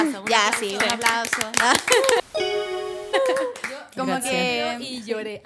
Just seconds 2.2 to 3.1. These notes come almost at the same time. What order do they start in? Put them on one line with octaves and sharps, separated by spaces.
D#5 G#4 F#4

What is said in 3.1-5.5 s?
como Gracias. que... Y lloré.